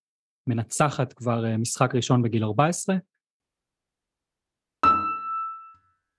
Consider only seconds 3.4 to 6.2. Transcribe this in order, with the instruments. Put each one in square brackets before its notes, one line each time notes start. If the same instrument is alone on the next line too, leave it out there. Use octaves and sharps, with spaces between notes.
[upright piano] E6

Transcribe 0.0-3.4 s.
מנצחת כבר אה, משחק ראשון בגיל 14,